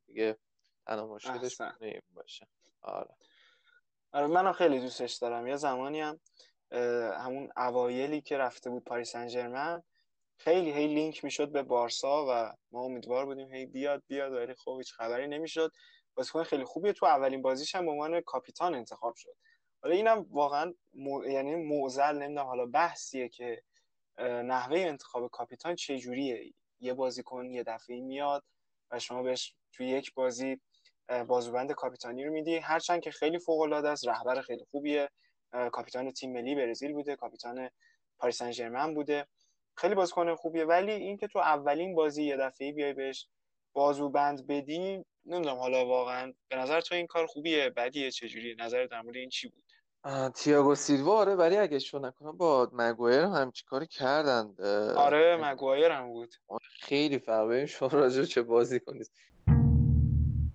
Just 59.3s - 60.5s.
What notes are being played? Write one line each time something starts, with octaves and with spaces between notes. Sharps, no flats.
D#1 D2 C#3 A#3